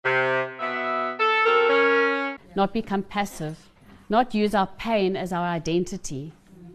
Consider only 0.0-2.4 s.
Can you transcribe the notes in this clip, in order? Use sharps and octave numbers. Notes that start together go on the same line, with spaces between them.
C3
B2 B3 E5
A4
C4 F#4 A4 A#4
C#4